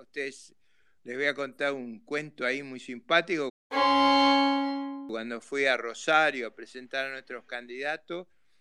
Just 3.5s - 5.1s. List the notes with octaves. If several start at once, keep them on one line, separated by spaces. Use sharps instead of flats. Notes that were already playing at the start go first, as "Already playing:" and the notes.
C#4 C6